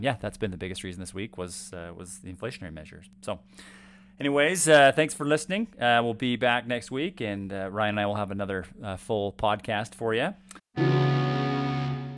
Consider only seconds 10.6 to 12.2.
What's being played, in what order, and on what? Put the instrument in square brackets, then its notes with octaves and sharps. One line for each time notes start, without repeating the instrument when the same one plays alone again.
[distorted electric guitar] C#2 [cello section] C#3 [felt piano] E3 D4 F#4 [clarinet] B3